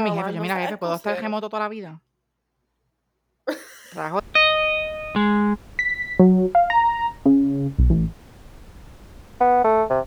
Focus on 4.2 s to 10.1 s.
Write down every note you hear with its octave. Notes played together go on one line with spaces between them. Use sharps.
D#5
G#3
B6
F#3
F5
A#5
C#3
B1
A1
B3
A3
C3